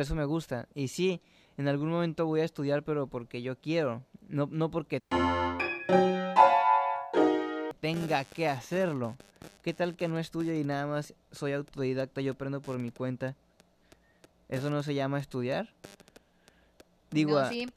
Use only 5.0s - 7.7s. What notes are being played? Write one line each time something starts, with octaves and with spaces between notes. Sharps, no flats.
F2
G#6 D7 D#7
F#3 G5
C#5 F5 F#5 G#5 A5 B5
D#4 F#4 G#4 A#4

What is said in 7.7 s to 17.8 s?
tenga que hacerlo. ¿Qué tal que no estudio y nada más soy autodidacta, yo aprendo por mi cuenta? ¿Eso no se llama estudiar? Digo, No, a- sí.